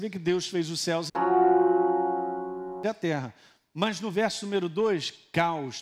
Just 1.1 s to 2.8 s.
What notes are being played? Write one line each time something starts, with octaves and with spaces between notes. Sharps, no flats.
F3 F#3 C#4 F#4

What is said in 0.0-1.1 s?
vê que Deus fez os céus